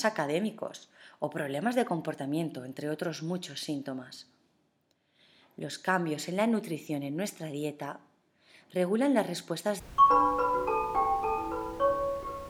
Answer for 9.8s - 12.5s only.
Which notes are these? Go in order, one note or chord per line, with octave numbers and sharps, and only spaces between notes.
C#6
D4 B4 B5
B4 B5
F#4 B4
A4 A5
C#4 G4 G5
A4 A5
E4 B4
B4 B5
D4 C#5 C#6
G4 B4